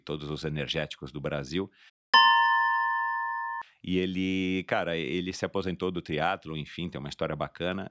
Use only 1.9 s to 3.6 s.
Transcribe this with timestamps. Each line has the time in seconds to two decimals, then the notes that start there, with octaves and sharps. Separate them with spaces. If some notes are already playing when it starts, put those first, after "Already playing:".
2.14 A#5 C6 A6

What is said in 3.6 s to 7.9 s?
E ele, cara, ele se aposentou do triatlo, enfim, tem uma história bacana.